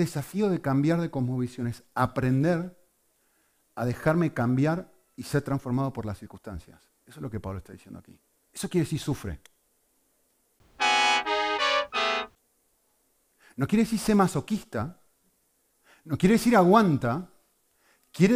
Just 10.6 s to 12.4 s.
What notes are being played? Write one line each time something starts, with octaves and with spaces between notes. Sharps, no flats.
B3 C4 E4 G4 F#5 G#5
D#4 G#4
C#4 B4 C#5 D5
A3 B3 G4 G#4 E5 D#6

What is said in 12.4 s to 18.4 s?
No quiere decir ser masoquista, no quiere decir aguanta, quiere